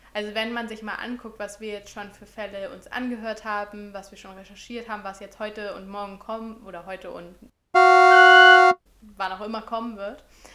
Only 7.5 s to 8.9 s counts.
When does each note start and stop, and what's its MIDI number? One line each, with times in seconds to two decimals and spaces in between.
7.75 8.70 66
7.75 8.70 77
8.12 8.56 90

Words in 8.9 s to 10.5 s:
wann auch immer kommen wird,